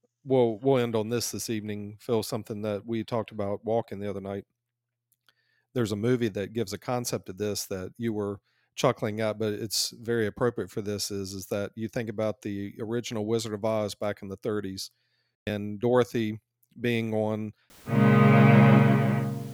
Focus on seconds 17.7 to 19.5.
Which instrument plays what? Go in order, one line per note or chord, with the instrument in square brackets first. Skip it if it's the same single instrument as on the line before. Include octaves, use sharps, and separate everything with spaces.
[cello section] A#2 C#3 G#3